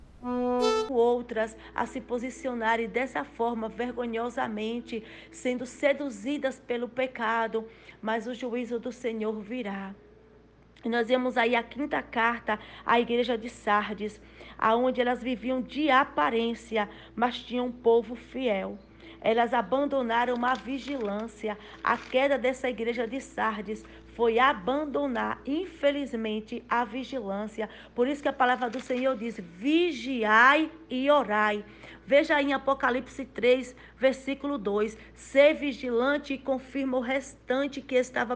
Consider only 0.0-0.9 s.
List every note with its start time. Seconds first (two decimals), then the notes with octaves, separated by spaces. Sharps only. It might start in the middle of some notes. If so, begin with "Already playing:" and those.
0.23 B3
0.60 A4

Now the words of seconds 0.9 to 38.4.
outras a se posicionarem dessa forma, vergonhosamente, sendo seduzidas pelo pecado, mas o juízo do Senhor virá. Nós vemos aí a quinta carta à igreja de Sardes, aonde elas viviam de aparência, mas tinham um povo fiel. Elas abandonaram a vigilância. A queda dessa igreja de Sardes foi abandonar, infelizmente, a vigilância. Por isso que a palavra do Senhor diz: vigiai e orai. Veja aí em Apocalipse 3, versículo 2: ser vigilante e confirma o restante que estava